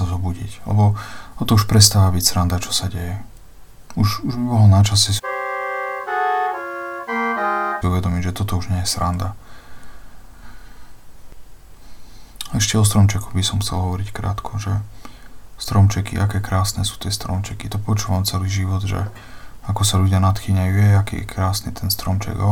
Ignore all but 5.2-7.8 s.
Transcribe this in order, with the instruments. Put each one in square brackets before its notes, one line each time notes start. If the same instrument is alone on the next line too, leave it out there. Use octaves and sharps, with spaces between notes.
[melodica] G4 C5 C#5
F#4 G#4 A4 F#5
F4 C#5
A#3 G5 B5 C6
G#3 F4 D#5 G5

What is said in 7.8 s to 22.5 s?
uvedomiť, že toto už nie je sranda. Ešte o stromčeku by som chcel hovoriť krátko, že stromčeky, aké krásne sú tie stromčeky. To počúvam celý život, že ako sa ľudia nadchýňajú, je, aký je krásny ten stromček a